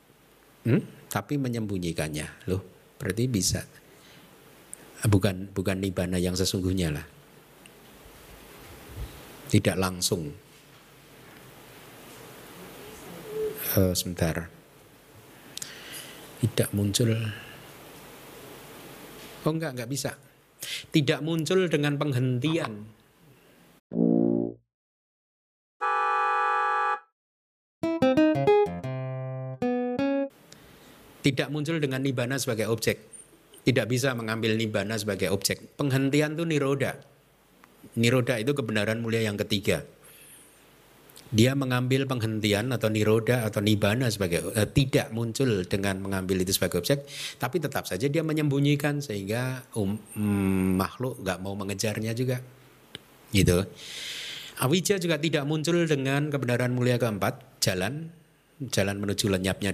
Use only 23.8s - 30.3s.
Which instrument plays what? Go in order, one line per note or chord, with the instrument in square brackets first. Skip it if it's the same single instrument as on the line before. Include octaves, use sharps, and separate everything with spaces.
[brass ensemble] A#1
[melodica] G4 A4 B4 G#5
[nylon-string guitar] E4
C4
D#4
C#3
G#4
F2
C3
B3
C#4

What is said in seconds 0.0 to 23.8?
hmm, tapi menyembunyikannya. Loh, berarti bisa. Bukan bukan nibana yang sesungguhnya lah. Tidak langsung. Uh, sebentar. Tidak muncul. Oh enggak, enggak bisa. Tidak muncul dengan penghentian.